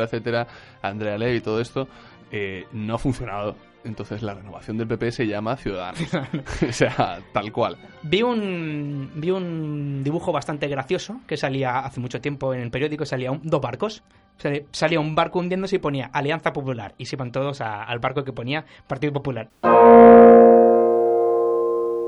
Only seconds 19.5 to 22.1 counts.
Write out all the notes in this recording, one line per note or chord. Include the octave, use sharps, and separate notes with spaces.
A#2 C5 D#5 G#5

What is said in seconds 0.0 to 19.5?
etcétera, Andrea Levy y todo esto, eh, no ha funcionado. Entonces la renovación del PP se llama Ciudadanos. o sea, tal cual. Vi un, vi un dibujo bastante gracioso que salía hace mucho tiempo en el periódico, salía un- dos barcos. Salía un barco hundiéndose y ponía Alianza Popular y se iban todos a- al barco que ponía Partido Popular.